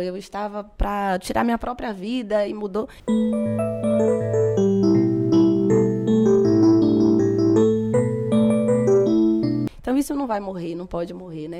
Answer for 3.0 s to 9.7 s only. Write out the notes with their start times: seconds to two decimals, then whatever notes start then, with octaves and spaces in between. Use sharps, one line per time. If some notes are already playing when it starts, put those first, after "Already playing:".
3.08 A3 B4
3.33 D5
3.46 A2
3.59 E5
3.83 A3 D5
3.99 A4
4.08 B4
4.21 A2
4.33 A4
4.57 G3 G4
4.83 E4
4.95 B2
5.32 G3 E4
5.70 B2 A4
6.07 A3 A4
6.26 G4
6.45 A2 E4
6.63 E4
6.82 A3 D4
7.00 E4
7.19 A2 G4
7.38 E4
7.56 A3 A4
7.93 B2 B4
8.32 A3 D5
8.50 D5
8.68 B2 B4
8.87 G4
9.06 A3 E4
9.43 B2 D4